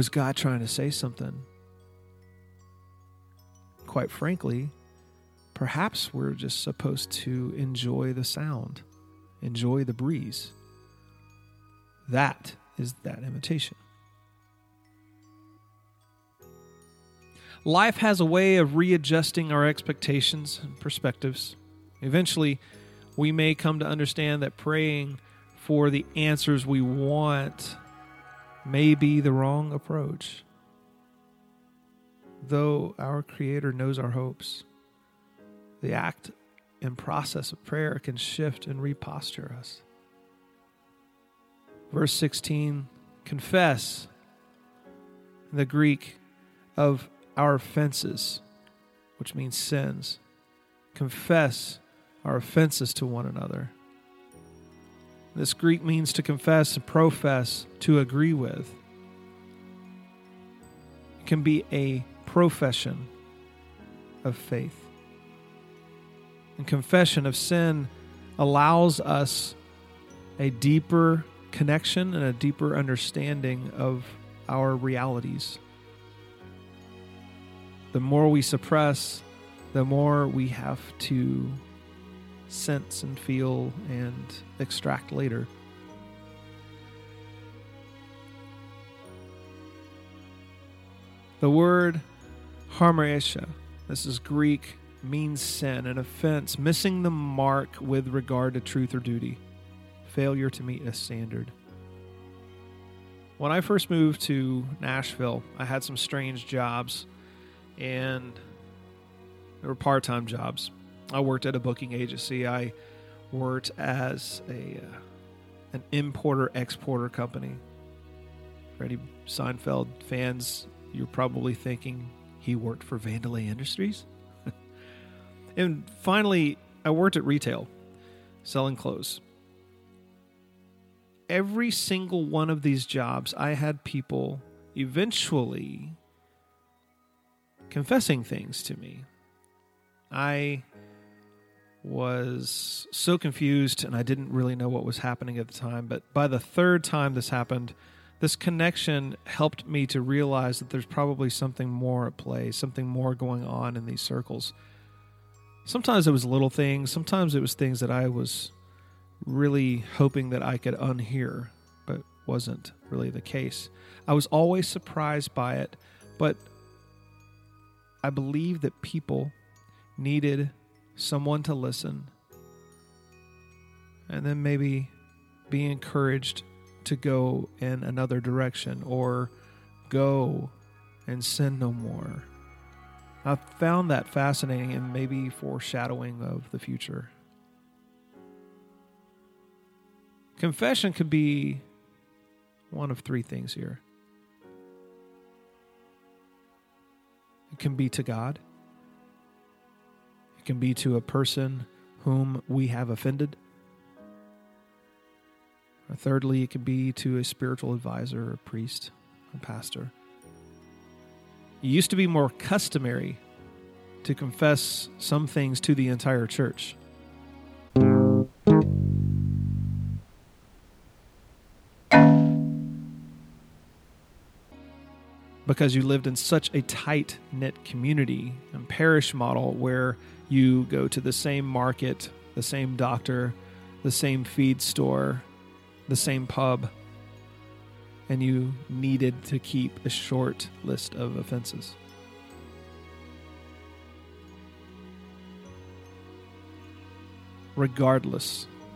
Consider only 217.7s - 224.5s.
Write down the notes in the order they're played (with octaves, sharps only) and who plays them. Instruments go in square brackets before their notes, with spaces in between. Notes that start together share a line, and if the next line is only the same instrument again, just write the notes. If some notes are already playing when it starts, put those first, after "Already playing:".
[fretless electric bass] G#2 C3
D#3 G#3
G1
[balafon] D#3 A#3 C#4 D#5 F5